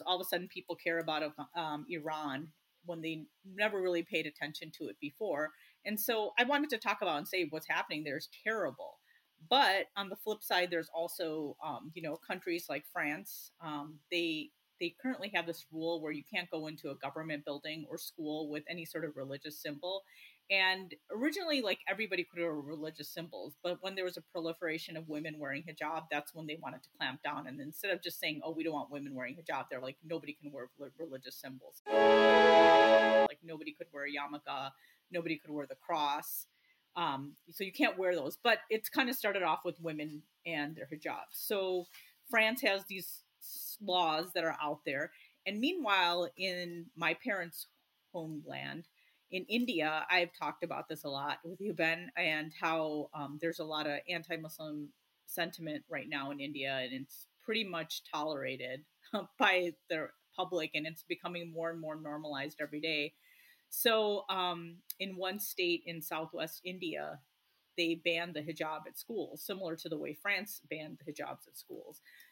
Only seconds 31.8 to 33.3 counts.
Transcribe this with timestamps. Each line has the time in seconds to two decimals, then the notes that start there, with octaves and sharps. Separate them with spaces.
31.90 A3 E4 G#4 C#5
32.34 B4
32.77 C#5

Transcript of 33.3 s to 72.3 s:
Like nobody could wear a yarmulke, nobody could wear the cross. Um, so you can't wear those." But it's kind of started off with women and their hijabs. So France has these laws that are out there and meanwhile, in my parents' homeland, in India, I've talked about this a lot with you, Ben, and how um, there's a lot of anti Muslim sentiment right now in India, and it's pretty much tolerated by the public, and it's becoming more and more normalized every day. So, um, in one state in southwest India, they banned the hijab at schools, similar to the way France banned the hijabs at schools.